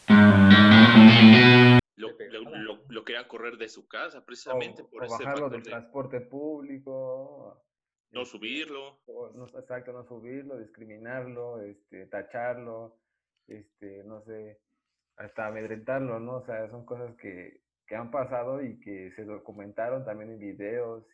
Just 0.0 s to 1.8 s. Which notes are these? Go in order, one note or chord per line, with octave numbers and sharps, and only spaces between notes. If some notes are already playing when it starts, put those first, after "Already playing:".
G#2
G2
G#2
A2
A#2
A2
A#2
A2
B2